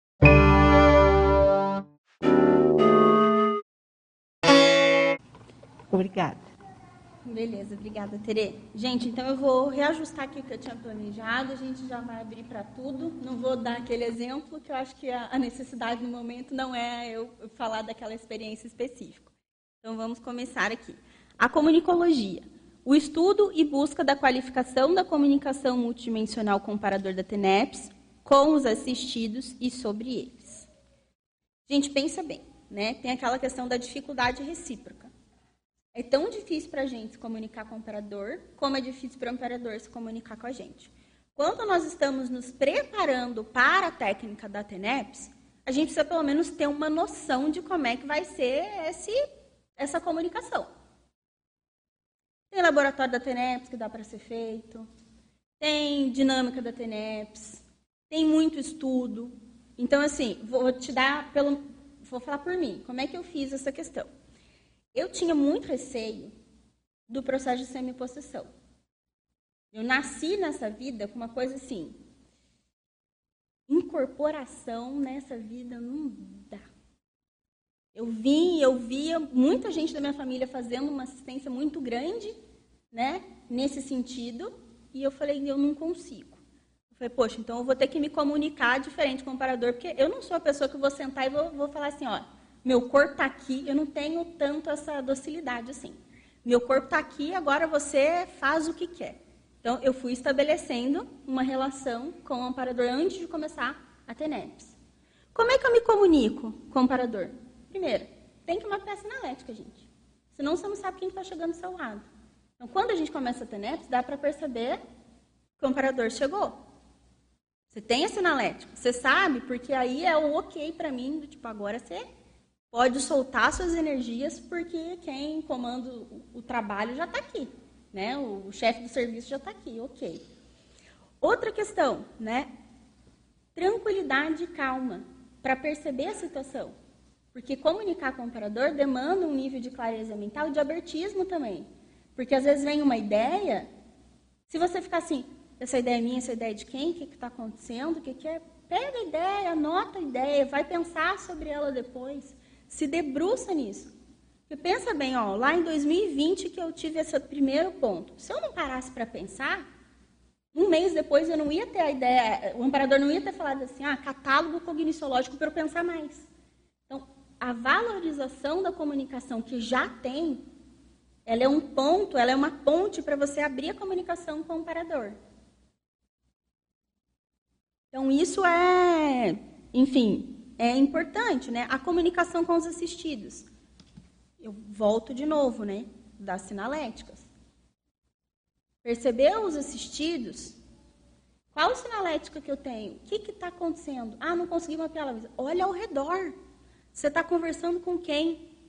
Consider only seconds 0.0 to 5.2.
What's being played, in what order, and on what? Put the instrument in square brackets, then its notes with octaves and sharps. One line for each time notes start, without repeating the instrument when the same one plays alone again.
[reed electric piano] C#2 [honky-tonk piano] D3 D#7 [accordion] G3 [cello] D4
[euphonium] D#2 [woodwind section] G3 D4 [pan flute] C4 [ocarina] F#4
[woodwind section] A3 [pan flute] G#4
[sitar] E3 C#4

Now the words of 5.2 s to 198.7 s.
Obrigada. Beleza, obrigada, Tere. Gente, então eu vou reajustar aqui o que eu tinha planejado, a gente já vai abrir para tudo. Não vou dar aquele exemplo, que eu acho que a necessidade no momento não é eu falar daquela experiência específica. Então vamos começar aqui. A comunicologia. O estudo e busca da qualificação da comunicação multidimensional comparador da TENEPS com os assistidos e sobre eles. Gente, pensa bem, né? Tem aquela questão da dificuldade recíproca. É tão difícil para a gente se comunicar com o operador, como é difícil para o operador se comunicar com a gente. Quando nós estamos nos preparando para a técnica da TENEPS, a gente precisa pelo menos ter uma noção de como é que vai ser esse, essa comunicação. Tem laboratório da TENEPS que dá para ser feito. Tem dinâmica da TENEPS. Tem muito estudo. Então, assim, vou te dar pelo. Vou falar por mim. Como é que eu fiz essa questão? Eu tinha muito receio do processo de semi-possessão. Eu nasci nessa vida com uma coisa assim. Incorporação nessa vida não. Eu vim, eu via muita gente da minha família fazendo uma assistência muito grande, né, nesse sentido, e eu falei, eu não consigo. Eu falei, poxa, então eu vou ter que me comunicar diferente com o comparador, porque eu não sou a pessoa que vou sentar e vou, vou falar assim, ó, meu corpo está aqui, eu não tenho tanto essa docilidade assim. Meu corpo está aqui, agora você faz o que quer. Então, eu fui estabelecendo uma relação com o amparador antes de começar a ter NEPs. Como é que eu me comunico com o amparador? Primeiro, tem que mapear a sinalética, gente. Senão você não sabe quem está chegando do seu lado. Então, quando a gente começa a ter NEPs, dá para perceber que o comparador chegou. Você tem a sinalética, você sabe, porque aí é o ok para mim, do tipo, agora você pode soltar suas energias, porque quem comanda o trabalho já está aqui. Né? O chefe do serviço já está aqui, ok. Outra questão, né? Tranquilidade e calma para perceber a situação. Porque comunicar com o operador demanda um nível de clareza mental e de abertismo também. Porque às vezes vem uma ideia, se você ficar assim, essa ideia é minha, essa ideia é de quem, o que está acontecendo, o que, que é, pega a ideia, anota a ideia, vai pensar sobre ela depois, se debruça nisso. Porque pensa bem, ó, lá em 2020 que eu tive esse primeiro ponto. Se eu não parasse para pensar, um mês depois eu não ia ter a ideia, o amparador não ia ter falado assim, ah, catálogo cogniciológico para eu pensar mais. Então, a valorização da comunicação que já tem, ela é um ponto, ela é uma ponte para você abrir a comunicação com o amparador. Então, isso é, enfim, é importante, né? A comunicação com os assistidos. Eu volto de novo, né? Das sinaléticas. Percebeu os assistidos? Qual sinalética que eu tenho? O que está acontecendo? Ah, não consegui mapear a Olha ao redor. Você está conversando com quem?